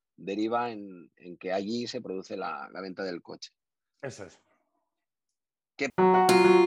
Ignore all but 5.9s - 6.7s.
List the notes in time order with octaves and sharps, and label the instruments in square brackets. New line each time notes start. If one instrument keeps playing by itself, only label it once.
[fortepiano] F#3
F#4
[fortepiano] F#3 [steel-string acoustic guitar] F4
[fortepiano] F#3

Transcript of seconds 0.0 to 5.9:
deriva en, que allí se produce la, la venta del coche. Eso es. ¿Qué